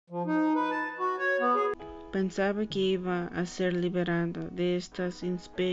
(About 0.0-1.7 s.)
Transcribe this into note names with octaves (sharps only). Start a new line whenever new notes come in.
F3
D#4
B4
A5
F#4
C#5
B3
G#4